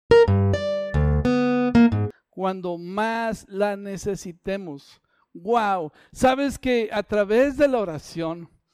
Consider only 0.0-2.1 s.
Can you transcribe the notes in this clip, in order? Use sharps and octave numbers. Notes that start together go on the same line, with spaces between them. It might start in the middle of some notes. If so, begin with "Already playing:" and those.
A#4
G2
D5
D2
B3
A#3
G#2